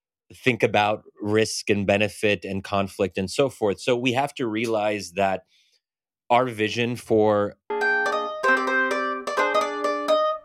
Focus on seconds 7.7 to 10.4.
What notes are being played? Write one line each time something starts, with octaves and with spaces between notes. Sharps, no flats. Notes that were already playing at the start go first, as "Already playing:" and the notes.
Already playing: A#3 D4 G#4
G5
D5
D#5
C4 G4 C5
D5
C5
D5
D5
D4 G#4 C5
D#5
D5
D5
D#5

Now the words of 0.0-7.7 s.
think about risk and benefit and conflict and so forth. So we have to realize that our vision for